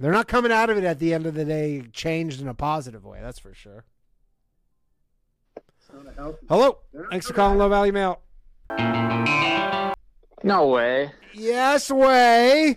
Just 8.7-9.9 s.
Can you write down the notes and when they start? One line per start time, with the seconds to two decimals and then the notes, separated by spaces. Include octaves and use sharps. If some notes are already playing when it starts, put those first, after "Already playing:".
Already playing: C#4 E4 A4 E5 G5
8.79 A#2
8.94 A#2
9.11 A#2
9.26 D3
9.41 E3 F4 C#5 E5 G5
9.57 G3
9.73 G3